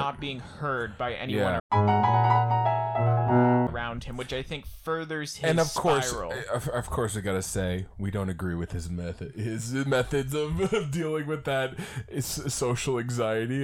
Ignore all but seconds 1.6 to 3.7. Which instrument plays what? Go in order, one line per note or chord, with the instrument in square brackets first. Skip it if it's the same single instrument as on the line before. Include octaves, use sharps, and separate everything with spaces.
[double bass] G#2 [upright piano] G#5 B5
[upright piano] F#5 A#5
[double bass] A#2 [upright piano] G#5 B5
[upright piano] F#5 A#5
F#5 A#5
B5
F#5 A#5
F#5 A#5
E5 G#5
[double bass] A#2 [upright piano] E5
[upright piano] F#5
G#5
[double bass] B2 [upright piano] F#5 A#5
[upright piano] F#5 A#5